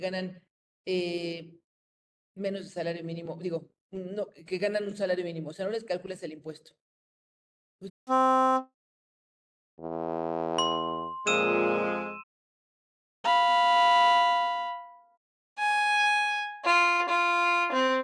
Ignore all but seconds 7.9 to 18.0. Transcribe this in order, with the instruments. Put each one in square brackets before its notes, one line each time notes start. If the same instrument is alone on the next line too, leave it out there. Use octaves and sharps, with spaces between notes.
[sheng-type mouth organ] C4
[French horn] E2
[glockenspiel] C6
[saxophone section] F2 F3 G#3 [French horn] A#2 [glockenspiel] E6 D#7 E7
[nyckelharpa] F5 B5
[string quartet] G#5
F4
F4
C4